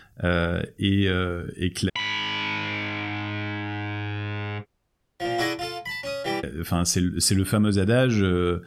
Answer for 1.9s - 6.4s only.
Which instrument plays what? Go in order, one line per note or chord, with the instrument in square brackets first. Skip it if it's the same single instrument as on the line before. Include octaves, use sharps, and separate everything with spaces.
[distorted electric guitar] G#2 B5
[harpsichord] A#2 F3
E4 F#4 G#4 A4 D5 D#5
F4 A4
A5 B5
C#4 D#6
E3 G3 G4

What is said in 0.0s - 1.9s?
Euh, et, et